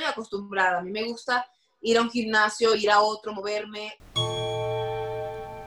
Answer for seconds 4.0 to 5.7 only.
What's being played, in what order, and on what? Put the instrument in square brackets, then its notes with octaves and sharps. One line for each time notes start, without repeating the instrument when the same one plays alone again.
[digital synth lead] A#2 [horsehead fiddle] A4 G5 [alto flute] D#5 [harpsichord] C#6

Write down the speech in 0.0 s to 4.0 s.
acostumbrada. A mí me gusta ir a un gimnasio, ir a otro, moverme.